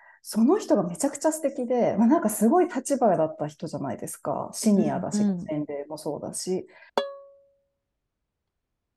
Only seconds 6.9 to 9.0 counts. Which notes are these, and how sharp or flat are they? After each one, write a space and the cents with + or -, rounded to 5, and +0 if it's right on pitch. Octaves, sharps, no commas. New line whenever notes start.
C#5 +10